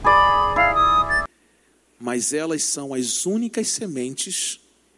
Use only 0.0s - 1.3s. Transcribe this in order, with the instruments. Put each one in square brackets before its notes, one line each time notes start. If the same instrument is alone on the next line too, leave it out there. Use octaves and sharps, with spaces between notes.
[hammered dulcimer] G#4 D5 [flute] B5
[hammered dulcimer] E4 [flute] F5
[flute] D#6
A6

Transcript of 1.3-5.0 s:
mas elas são as únicas sementes